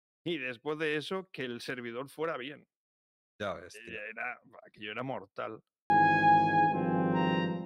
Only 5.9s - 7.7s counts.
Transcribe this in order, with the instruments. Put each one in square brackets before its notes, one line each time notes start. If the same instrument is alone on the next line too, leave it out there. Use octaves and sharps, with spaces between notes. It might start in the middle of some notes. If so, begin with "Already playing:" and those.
Already playing: [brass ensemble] G#1 G#2 E3 G#5
G#1 G2 F3 C4
A#5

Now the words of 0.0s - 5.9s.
y después de eso que el servidor fuera bien. Ya ves, tío. Era, aquello era mortal.